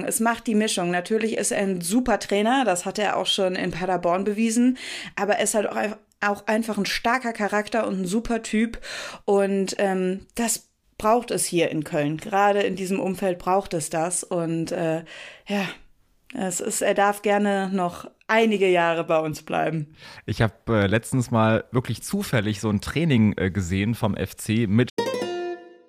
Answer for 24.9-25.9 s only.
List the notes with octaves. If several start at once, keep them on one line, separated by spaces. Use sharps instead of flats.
A#4
C5
B4
F4